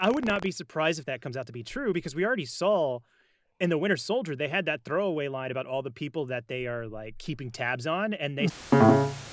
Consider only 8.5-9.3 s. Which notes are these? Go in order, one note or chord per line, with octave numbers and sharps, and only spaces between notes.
C#3
A2
C#3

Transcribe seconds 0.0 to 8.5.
I would not be surprised if that comes out to be true because we already saw in the Winter Soldier they had that throwaway line about all the people that they are like keeping tabs on, and they Mhm.